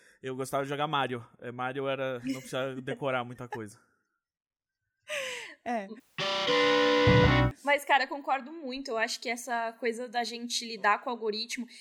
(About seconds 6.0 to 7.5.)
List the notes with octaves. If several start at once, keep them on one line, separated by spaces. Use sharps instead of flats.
F#3 D5
D4 B4 C5
D1 B2 F#3
B1 G3 C4 F#4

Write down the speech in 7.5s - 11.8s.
Mas, cara, concordo muito. Eu acho que essa coisa da gente lidar com o algoritmo.